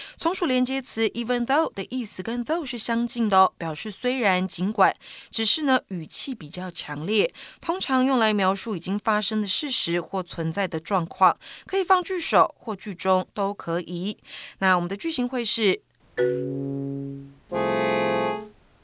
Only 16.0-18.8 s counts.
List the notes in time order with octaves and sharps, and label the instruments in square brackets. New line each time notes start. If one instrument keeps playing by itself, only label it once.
[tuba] C#3 [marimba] F#4 B4 A6
[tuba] C2 [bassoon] F3 [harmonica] A3 G#4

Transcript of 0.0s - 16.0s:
从属连接词 even though 的意思跟 though 是相近的哦，表示虽然、尽管，只是呢语气比较强烈，通常用来描述已经发生的事实或存在的状况，可以放句首或句中都可以。那我们的句型会是。